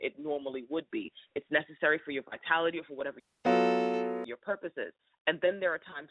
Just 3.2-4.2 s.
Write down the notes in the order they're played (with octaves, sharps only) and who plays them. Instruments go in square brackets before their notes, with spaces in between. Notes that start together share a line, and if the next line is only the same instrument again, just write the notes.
[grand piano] F#3 B3 F4 [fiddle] A4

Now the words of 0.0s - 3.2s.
it normally would be. It's necessary for your vitality or for whatever